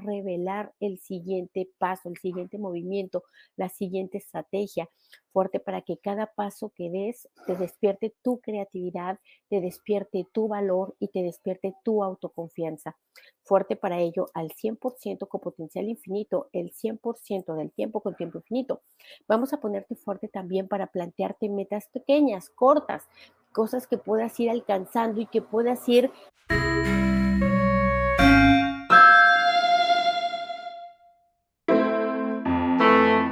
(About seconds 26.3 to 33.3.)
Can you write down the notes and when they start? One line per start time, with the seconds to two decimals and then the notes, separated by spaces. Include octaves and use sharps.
26.50 C2 C3 E4 G#4 A#6
26.84 G3
27.42 B1 C#5
28.19 G#1 C#4 F5 C#6 G6 D7
28.90 F5 E6 G6 G#6
31.68 A3 C4 E4
32.45 F2
32.79 E3 A3